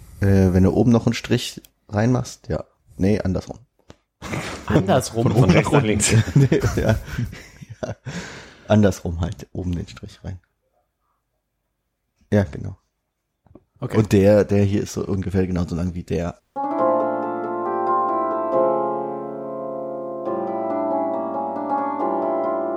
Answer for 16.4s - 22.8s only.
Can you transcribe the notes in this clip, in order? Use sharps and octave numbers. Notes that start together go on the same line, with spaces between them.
C#4
D4
E4
A#2 F3 A3 F4
A4
A4
A4
G4
F4
E4
A4
C#3 F3 A3
A2 G3 F4
E4
D4
C#4
A#3
C#4
D4
C#4
D4
A2 E3 G3 F4
E4
F4